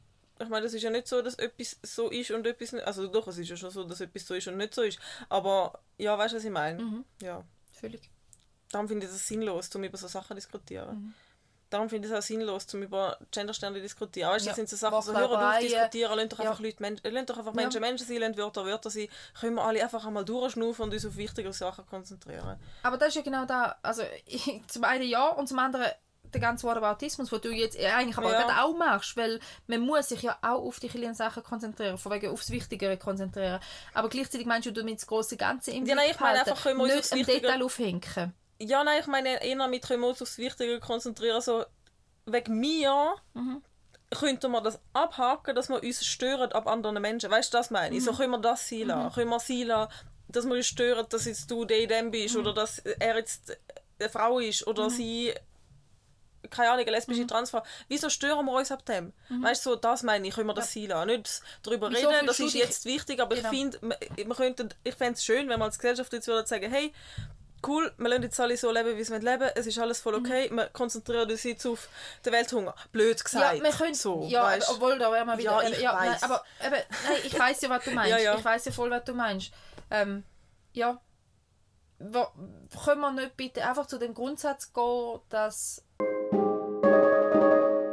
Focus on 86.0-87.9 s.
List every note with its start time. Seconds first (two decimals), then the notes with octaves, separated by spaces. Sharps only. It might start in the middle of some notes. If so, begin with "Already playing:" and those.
Already playing: G#3 D#4 G4 C5
86.32 G#3 D#4 G4
86.83 G#3 D#4 G4 C#5
86.93 D#5
87.03 C#5
87.12 D#5
87.22 C#5
87.32 G#3 D#4 G4 D#5
87.41 C#5
87.51 D#5
87.61 C#5